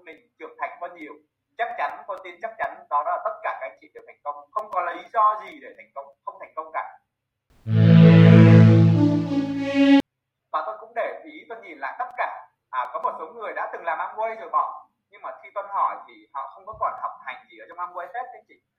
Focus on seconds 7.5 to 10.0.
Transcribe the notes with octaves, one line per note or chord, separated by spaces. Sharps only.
A2 E3
D4
C#4
C#4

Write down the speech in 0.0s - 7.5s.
mình trưởng thành hơn nhiều chắc chắn tôi tin chắc chắn đó là tất cả các anh chị đều thành công. Không có lý do gì để thành công không thành công cả.